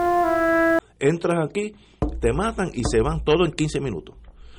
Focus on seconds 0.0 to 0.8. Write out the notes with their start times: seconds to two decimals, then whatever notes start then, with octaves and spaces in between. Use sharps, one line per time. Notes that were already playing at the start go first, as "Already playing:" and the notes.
Already playing: F4
0.24 E4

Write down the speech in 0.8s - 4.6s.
entras aquí, te matan y se van todos en 15 minutos.